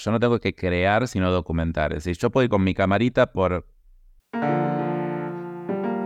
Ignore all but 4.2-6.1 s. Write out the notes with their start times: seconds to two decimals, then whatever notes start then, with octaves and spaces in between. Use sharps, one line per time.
4.33 A#3
4.42 D3
4.49 F3
4.64 F3
4.79 F3
5.69 G3
5.83 A#3